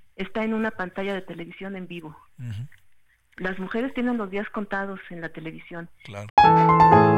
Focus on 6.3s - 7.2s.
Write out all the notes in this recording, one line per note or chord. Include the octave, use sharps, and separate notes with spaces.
G#5
E3 A4 A5
C6
A5
A2 G#4 G#5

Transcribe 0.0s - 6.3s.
está en una pantalla de televisión en vivo? Las mujeres tienen los días contados en la televisión claro.